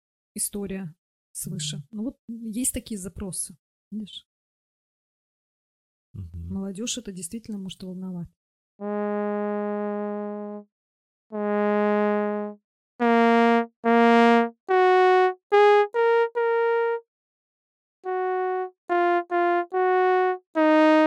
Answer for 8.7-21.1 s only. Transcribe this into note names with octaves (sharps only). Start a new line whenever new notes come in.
G#3
G#3
A#3
A#3
F#4
G#4
A#4
A#4
F#4
F4
F4
F#4
D#4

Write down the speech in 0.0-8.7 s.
история свыше. Ну вот есть такие запросы, видишь? Мгм. Молодежь это действительно может волновать.